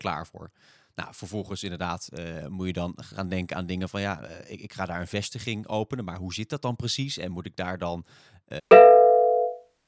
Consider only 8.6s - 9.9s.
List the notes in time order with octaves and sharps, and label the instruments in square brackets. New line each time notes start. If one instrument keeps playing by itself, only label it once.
[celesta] A4 B4 E5 F5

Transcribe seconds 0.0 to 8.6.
klaar voor? Nou, vervolgens inderdaad uh, moet je dan gaan denken aan dingen van ja, uh, ik, ik, ga daar een vestiging openen, maar hoe zit dat dan precies? En moet ik daar dan